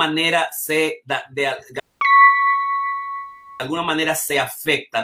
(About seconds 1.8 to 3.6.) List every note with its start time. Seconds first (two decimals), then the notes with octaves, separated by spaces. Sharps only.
2.01 C#6 B6